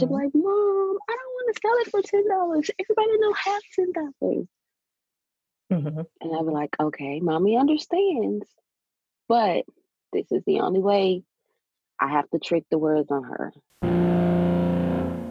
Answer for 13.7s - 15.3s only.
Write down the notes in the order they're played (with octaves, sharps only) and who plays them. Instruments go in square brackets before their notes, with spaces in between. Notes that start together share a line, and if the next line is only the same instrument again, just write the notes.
[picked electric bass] F2 A#2 F3